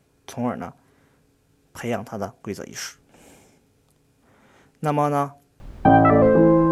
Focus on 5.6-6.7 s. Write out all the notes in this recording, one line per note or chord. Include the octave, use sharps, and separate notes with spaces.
A1 G5
E5
A3 D5
C5
E3